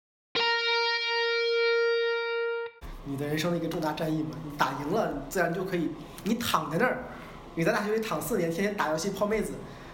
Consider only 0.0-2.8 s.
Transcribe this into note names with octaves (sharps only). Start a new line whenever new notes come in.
A#4 A#5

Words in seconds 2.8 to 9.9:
你的人生的一个重大战役嘛。你打赢了，你自然就可以，你躺在那儿，你在大学里躺四年，天天打游戏泡妹子，